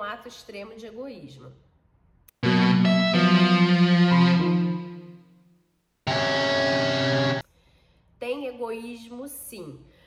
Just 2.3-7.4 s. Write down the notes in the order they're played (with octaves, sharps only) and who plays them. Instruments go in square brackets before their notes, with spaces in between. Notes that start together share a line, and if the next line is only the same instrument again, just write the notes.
[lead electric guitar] B2 [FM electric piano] F#3 A#3
[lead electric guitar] E5
[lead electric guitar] F3 [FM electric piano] F#3 B3
[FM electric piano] C3 B5 C6
D#3 F3
[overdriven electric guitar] C3 C#4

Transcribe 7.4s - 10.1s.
Tem egoísmo sim,